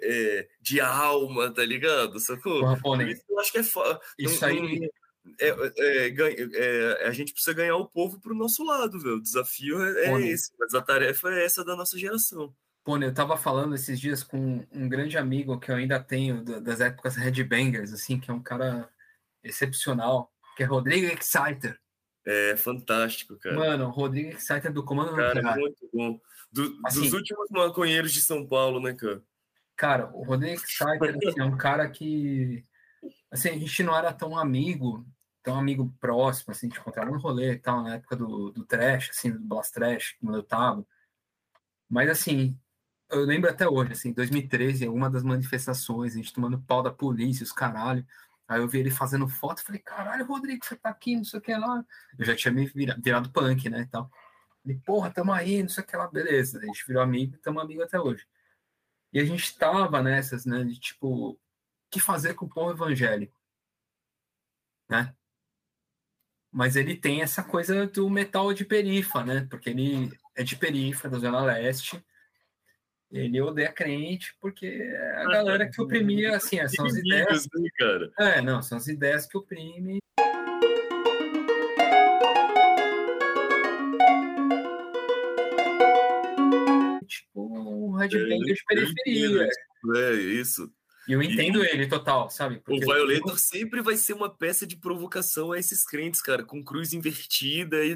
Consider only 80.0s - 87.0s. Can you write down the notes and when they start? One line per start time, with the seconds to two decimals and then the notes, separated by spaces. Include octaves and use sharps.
80.18 A#4 G#5
80.33 F4
80.47 F4
80.62 A#4
80.76 A#4
80.90 F4
81.05 A#4 A#5
81.20 D#4
81.34 D#4
81.48 A#4
81.62 A#4
81.77 D#4 F5
81.91 G#4 F#5
82.06 F4
82.21 B4 A#5
82.35 F4 G#5
82.49 G#4
82.56 F#5
82.63 F4
82.77 G#4 F5
82.92 F4
83.07 B4
83.20 F4 C#5
83.35 G#4 C#5
83.49 F4 C#5
83.64 F4 D#5
83.78 C#4
83.93 A#4
84.00 F#5
84.07 C#4 F5
84.22 F4
84.37 C#4
84.50 B4 F5
84.64 F4
84.79 F4
84.94 B4
85.09 B4
85.23 F4
85.37 B4 F5
85.52 F4
85.58 F5
85.66 F4
85.80 B4 F#5
85.95 B4
86.09 F4
86.24 F#4
86.37 C#4
86.52 B4
86.67 C#4 G#5
86.81 F#4